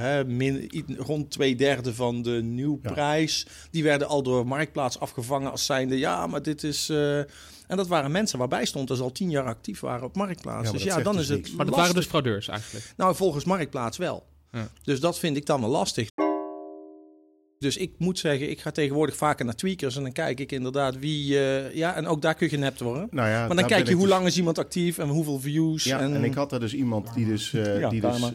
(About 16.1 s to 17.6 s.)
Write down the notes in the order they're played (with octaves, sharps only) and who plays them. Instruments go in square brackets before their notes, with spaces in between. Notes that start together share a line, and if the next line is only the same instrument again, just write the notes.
[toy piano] D#4 G4 C#5 D#5 F5 B5